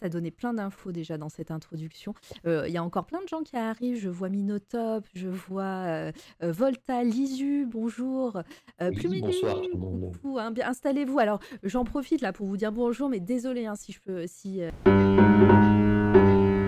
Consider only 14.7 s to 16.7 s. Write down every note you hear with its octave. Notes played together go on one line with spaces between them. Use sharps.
G2
G#2
G2
G#2
G2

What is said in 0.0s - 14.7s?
Tu as donné plein d'infos déjà dans cette introduction. Euh, Il y a encore plein de gens qui arrivent. Je vois Minotop, je vois Volta, Lisu, bonjour. Oui, bonsoir tout le monde. Hein, installez-vous. Alors, j'en profite là pour vous dire bonjour, mais désolé hein, si, je peux, si,